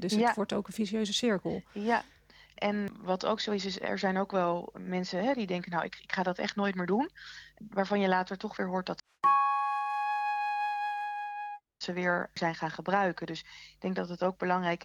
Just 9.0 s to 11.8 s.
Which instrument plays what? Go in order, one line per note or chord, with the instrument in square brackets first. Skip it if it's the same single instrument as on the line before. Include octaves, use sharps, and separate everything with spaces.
[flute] G#5 [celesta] C#6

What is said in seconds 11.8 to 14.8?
ze weer zijn gaan gebruiken. Dus ik denk dat het ook belangrijk